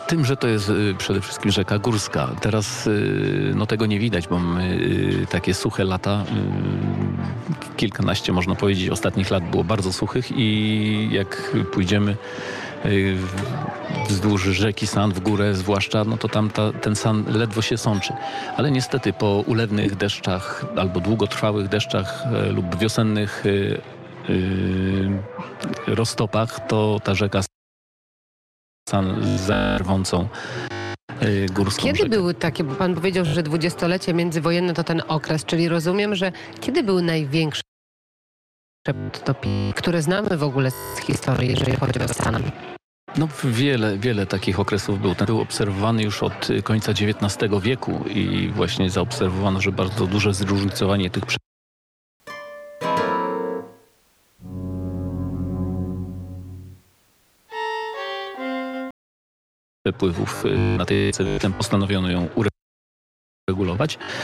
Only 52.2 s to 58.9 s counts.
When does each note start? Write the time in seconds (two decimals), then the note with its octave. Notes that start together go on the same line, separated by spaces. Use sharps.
52.27 D5 C6
52.81 E3 F3 G#3 C4 E4
52.97 A2 F#3 A#3 E4 F4
54.40 F1 F#2
57.51 A4 A#5
57.95 G4 C#5
58.37 C4 F5